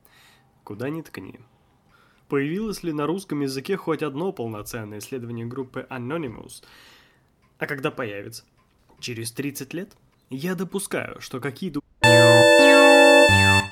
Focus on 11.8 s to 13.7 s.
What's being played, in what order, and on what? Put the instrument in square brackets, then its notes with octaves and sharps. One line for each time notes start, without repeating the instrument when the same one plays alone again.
[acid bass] A#2 [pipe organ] E4 B4 D5 [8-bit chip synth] A5
[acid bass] C#4
G2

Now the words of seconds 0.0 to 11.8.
Куда ни ткни. Появилось ли на русском языке хоть одно полноценное исследование группы Anonymous? А когда появится? Через 30 лет? Я допускаю, что какие-то